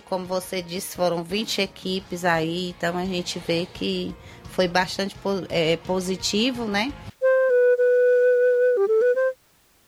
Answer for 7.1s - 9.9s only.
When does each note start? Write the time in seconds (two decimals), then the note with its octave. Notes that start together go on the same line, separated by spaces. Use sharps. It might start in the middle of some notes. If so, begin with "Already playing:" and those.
7.22 C5
7.50 B4
7.78 B4
8.77 G4
8.88 A4
9.02 B4
9.15 C5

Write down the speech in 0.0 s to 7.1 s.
como você disse, foram 20 equipes aí, então a gente vê que foi bastante é, positivo, né?